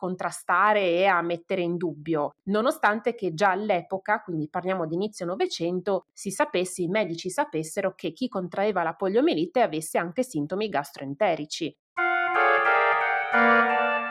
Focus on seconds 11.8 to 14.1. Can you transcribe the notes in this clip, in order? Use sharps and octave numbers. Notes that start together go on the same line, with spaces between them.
F4 F5 F#5
G#4 A4 C#5 D5 F5 G5
G#4 A#4 D5 E5 F5 G5
F#5 G5
A#3 A#4 B4 D5 F5 F#5
D5 A5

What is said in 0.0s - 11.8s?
contrastare e a mettere in dubbio, nonostante che già all'epoca, quindi parliamo di inizio Novecento, si sapesse, i medici sapessero che chi contraeva la poliomielite avesse anche sintomi gastroenterici